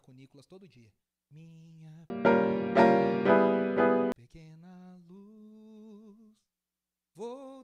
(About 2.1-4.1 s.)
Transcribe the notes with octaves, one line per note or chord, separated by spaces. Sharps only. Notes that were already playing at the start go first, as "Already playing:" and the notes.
Already playing: G3 A#3
G3 A#3 C#4 F4 A#4
G3 A#3 C#4 F4 A#4
G3 B3 E4 G#4 B4
G3 B3 E4 G#4 B4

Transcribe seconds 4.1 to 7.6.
pequena luz, vou